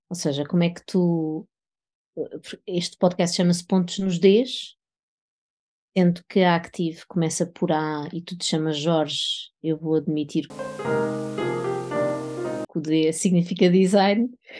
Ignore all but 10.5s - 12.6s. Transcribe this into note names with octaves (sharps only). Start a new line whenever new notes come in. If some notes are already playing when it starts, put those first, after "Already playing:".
Already playing: D3 G#3 C4
C5
G#4
C3 D#3 G#3 A#4
C3 F3 A#3 G#4
G4
C3 D#3 A#3 D4
F4
A#2 G#3 C4 D#4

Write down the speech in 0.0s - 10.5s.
Ou seja, como é que tu. Este podcast chama-se Pontos nos Ds, sendo que a Active começa por A e tu te chamas Jorge, eu vou admitir